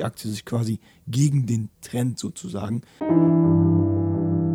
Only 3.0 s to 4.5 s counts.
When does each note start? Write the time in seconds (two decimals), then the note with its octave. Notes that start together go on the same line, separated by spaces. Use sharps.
3.01 D#4
3.09 E3 D4 E4
3.27 E3
3.43 G2
3.60 G2
3.79 E3
3.96 E3
4.14 G2
4.30 E3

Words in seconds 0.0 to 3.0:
die Aktie sich quasi gegen den Trend sozusagen.